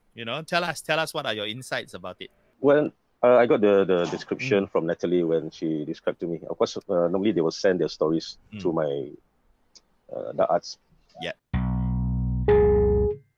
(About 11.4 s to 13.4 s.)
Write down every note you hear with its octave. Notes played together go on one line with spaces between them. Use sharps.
B1
F1 C2 A#2 G#4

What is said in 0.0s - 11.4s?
You know, tell us, tell us what are your insights about it. When uh, I got the, the description from Natalie when she described to me, of course, uh, normally they will send their stories Mm. to my uh, the arts Yeah.